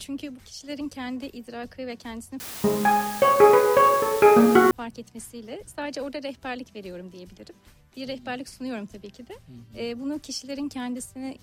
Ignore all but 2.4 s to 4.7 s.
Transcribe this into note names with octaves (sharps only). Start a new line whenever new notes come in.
G#3
G#5
C#5
G#4
B4
C#5
A4
G#4
A#3
F#4